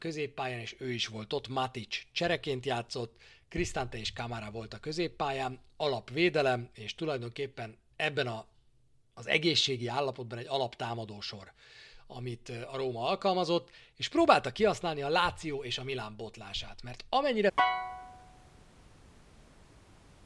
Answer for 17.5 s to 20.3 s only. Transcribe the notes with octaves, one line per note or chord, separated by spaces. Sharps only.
F#5 B5 C#6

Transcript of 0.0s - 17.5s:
középpályán, és ő is volt ott, Matic csereként játszott, Krisztánte és Kamara volt a középpályán, alapvédelem, és tulajdonképpen ebben a, az egészségi állapotban egy alaptámadó sor amit a Róma alkalmazott, és próbálta kihasználni a Láció és a Milán botlását, mert amennyire